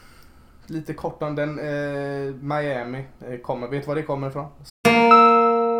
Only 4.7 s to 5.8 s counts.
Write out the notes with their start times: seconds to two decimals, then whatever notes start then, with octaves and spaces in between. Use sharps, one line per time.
4.85 A#3
5.11 E6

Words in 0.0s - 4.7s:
Eh, lite kort om den. Eh, Miami eh, kommer, vet du var det kommer ifrån?